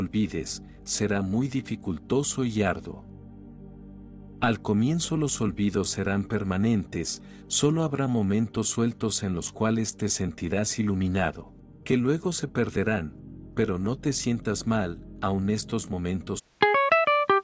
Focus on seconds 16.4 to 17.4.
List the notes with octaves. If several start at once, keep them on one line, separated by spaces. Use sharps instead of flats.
G#4
C#5
E5
D5
G4